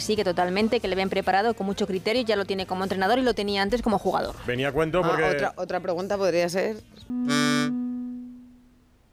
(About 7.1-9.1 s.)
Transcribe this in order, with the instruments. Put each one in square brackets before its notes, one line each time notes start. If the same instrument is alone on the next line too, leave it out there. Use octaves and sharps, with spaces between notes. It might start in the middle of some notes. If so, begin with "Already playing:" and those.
Already playing: [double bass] B3
[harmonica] D3